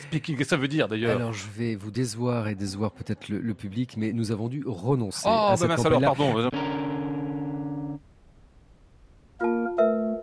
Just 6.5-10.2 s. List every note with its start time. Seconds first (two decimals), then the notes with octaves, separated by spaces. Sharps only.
6.53 D3 C#4 D4 A#4
9.41 A#3 F4 A#4 A5
9.78 A3 A#4 B4 E5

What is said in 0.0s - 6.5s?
speaking? Qu'est-ce que ça veut dire d'ailleurs? Alors je vais vous décevoir et décevoir peut-être le, public, mais nous avons dû renoncer oh, à cette alors, pardon.